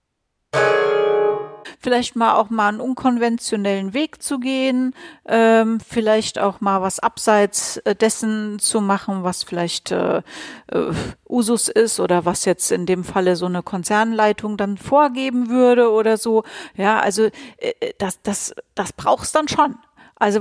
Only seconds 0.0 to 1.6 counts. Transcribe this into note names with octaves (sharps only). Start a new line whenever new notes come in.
D3 D#3 F#3 G#4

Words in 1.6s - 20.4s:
vielleicht mal auch mal einen unkonventionellen Weg zu gehen, ähm, vielleicht auch mal was abseits äh, dessen zu machen, was vielleicht äh, äh, Usus ist oder was jetzt in dem Falle so eine Konzernleitung dann vorgeben würde oder so. Ja, also äh, äh das, das, das brauchst dann schon. Also